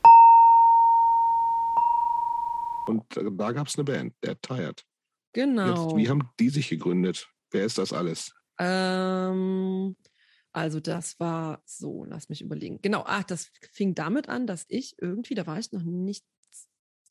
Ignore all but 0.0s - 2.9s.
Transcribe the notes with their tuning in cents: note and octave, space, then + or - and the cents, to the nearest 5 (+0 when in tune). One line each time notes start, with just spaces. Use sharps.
A#5 -20
A#5 +25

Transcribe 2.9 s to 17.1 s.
und äh, da gab es eine Band, der Tired. Genau. Jetzt, wie haben die sich gegründet? Wer ist das alles? Ähm, also das war so, lass mich überlegen. Genau, ach, das fing damit an, dass ich irgendwie, da war ich noch nicht,